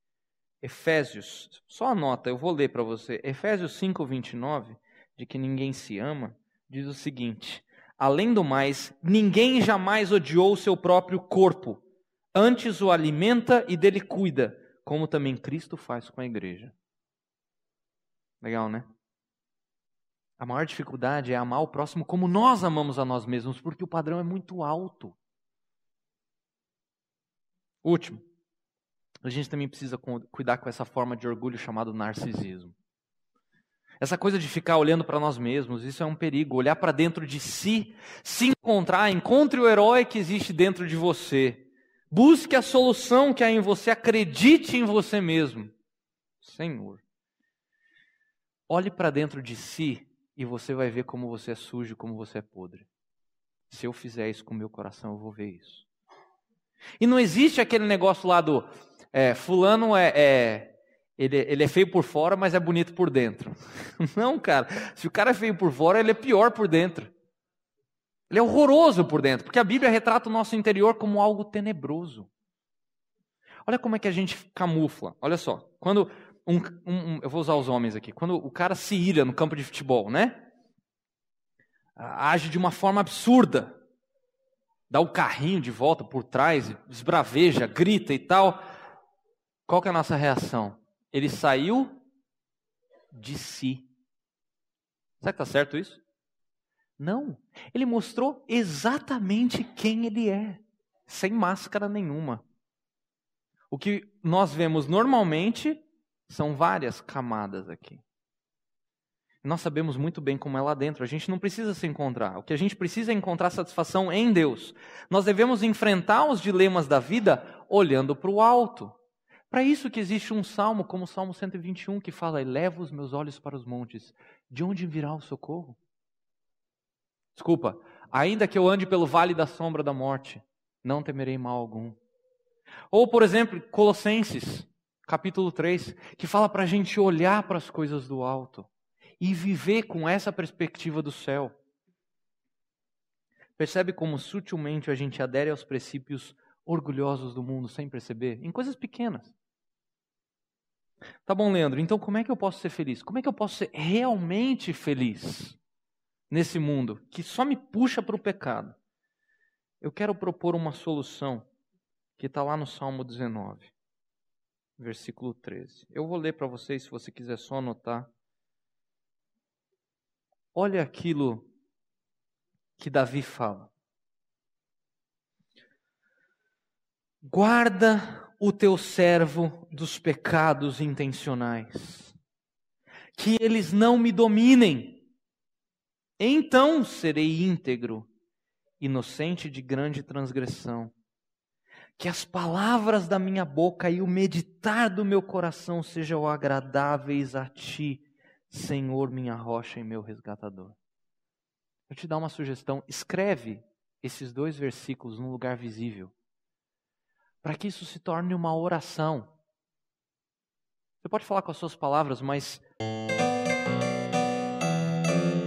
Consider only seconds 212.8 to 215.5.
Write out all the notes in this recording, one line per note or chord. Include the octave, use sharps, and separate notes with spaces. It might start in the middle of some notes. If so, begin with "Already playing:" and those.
Already playing: A2
C5
B3 D5
D5
C5
B1
D5
B3 D5
E2 E5
E5
F2 D5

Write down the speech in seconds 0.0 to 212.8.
Efésios, só anota, eu vou ler para você. Efésios 5, 29 de que ninguém se ama, diz o seguinte: Além do mais, ninguém jamais odiou seu próprio corpo, antes o alimenta e dele cuida, como também Cristo faz com a igreja. Legal, né? A maior dificuldade é amar o próximo como nós amamos a nós mesmos, porque o padrão é muito alto. Último, a gente também precisa cuidar com essa forma de orgulho chamado narcisismo. Essa coisa de ficar olhando para nós mesmos, isso é um perigo. Olhar para dentro de si, se encontrar, encontre o herói que existe dentro de você. Busque a solução que há em você, acredite em você mesmo. Senhor. Olhe para dentro de si e você vai ver como você é sujo, como você é podre. Se eu fizer isso com o meu coração, eu vou ver isso. E não existe aquele negócio lá do é, fulano é, é ele, ele é feio por fora, mas é bonito por dentro. Não, cara. Se o cara é feio por fora, ele é pior por dentro. Ele é horroroso por dentro, porque a Bíblia retrata o nosso interior como algo tenebroso. Olha como é que a gente camufla. Olha só, quando um, um, eu vou usar os homens aqui, quando o cara se ira no campo de futebol, né? Age de uma forma absurda, dá o carrinho de volta por trás, esbraveja, grita e tal. Qual que é a nossa reação? Ele saiu de si. Será que está certo isso? Não. Ele mostrou exatamente quem ele é, sem máscara nenhuma. O que nós vemos normalmente são várias camadas aqui. Nós sabemos muito bem como é lá dentro. A gente não precisa se encontrar. O que a gente precisa é encontrar satisfação em Deus. Nós devemos enfrentar os dilemas da vida olhando para o alto. Para isso que existe um salmo, como o Salmo 121, que fala: Eleva os meus olhos para os montes, de onde virá o socorro? Desculpa, ainda que eu ande pelo vale da sombra da morte, não temerei mal algum. Ou, por exemplo, Colossenses, capítulo 3, que fala para a gente olhar para as coisas do alto e viver com essa perspectiva do céu. Percebe como sutilmente a gente adere aos princípios orgulhosos do mundo sem perceber? Em coisas pequenas. Tá bom, Leandro, então como é que eu posso ser feliz? Como é que eu posso ser realmente feliz nesse mundo que só me puxa para o pecado? Eu quero propor uma solução que está lá no Salmo 19, versículo 13. Eu vou ler para vocês, se você quiser só anotar. Olha aquilo que Davi fala. Guarda o teu servo dos pecados intencionais, que eles não me dominem. Então serei íntegro, inocente de grande transgressão. Que as palavras da minha boca e o meditar do meu coração sejam agradáveis a ti, Senhor, minha rocha e meu resgatador. Eu te dar uma sugestão: escreve esses dois versículos num lugar visível para que isso se torne uma oração. Você pode falar com as suas palavras, mas